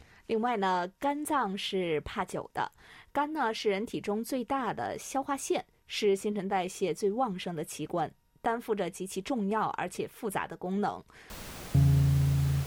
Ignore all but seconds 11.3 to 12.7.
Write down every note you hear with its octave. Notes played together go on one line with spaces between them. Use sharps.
E2 C#3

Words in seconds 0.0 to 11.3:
另外呢，肝脏是怕酒的。肝呢是人体中最大的消化腺，是新陈代谢最旺盛的器官，担负着极其重要而且复杂的功能。